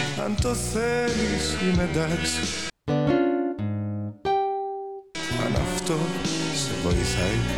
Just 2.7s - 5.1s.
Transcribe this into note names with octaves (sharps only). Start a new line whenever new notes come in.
D3 B3 D5
C#4 D4 F4
G#2
G4 G5